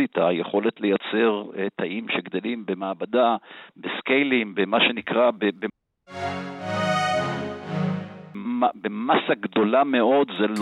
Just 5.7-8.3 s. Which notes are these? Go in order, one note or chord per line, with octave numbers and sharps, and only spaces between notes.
F#2 C#3 F#3 C#5 F5
G#2 D#3 F#3 D#5 F#5
F2 C#3 G#3
G#2 D#3 F#3